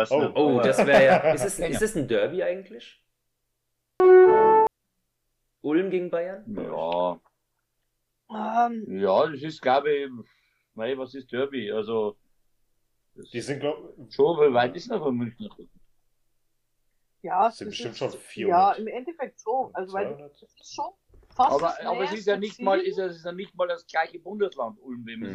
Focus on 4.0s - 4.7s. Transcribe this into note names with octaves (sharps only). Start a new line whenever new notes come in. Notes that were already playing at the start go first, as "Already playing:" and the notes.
Already playing: F#4
E2 C#3 G#3 A4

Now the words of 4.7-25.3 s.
Ulm gegen Bayern? Ja, Ähm, ja, das ist, glaube ich, mei, was ist Derby? Also, das Die sind, glaub, schon, wie weit ist noch von München? ja, Das sind bestimmt ist- schon 400. Ja, im Endeffekt schon. Also, weil 200. das ist schon fast Aber, das aber es ist ja nicht mal, ist es ist ja nicht mal das gleiche Bundesland, Ulm, wie man Hm.